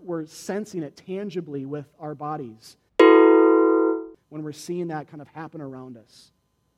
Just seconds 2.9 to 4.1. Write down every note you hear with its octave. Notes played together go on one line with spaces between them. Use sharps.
E4 F#4 A4 B4